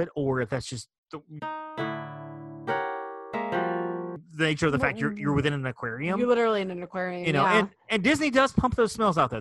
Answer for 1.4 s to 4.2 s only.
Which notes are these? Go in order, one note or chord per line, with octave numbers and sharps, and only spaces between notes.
D#4
A2 D3 E4
G4 A#4 C#5 F#5
G#3 A#3 E5
F3 G3 F#4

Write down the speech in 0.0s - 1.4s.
it, or if that's just the,